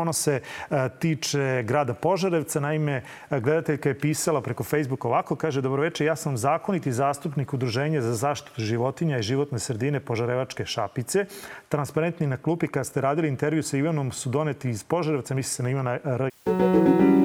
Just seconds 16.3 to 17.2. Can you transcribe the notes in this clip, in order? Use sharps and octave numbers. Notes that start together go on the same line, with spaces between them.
F#3 A4
F#3 B4
E3 A4
F#3 C#4
G3 C#4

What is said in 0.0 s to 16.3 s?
Ono se uh, tiče grada Požarevca. Naime, gledateljka je pisala preko Facebooka ovako. Kaže, dobroveče, ja sam zakoniti zastupnik udruženja za zaštitu životinja i životne sredine Požarevačke šapice. Transparentni na klupi kad ste radili intervju sa Ivanom su doneti iz Požarevca, misli se na Ivana R.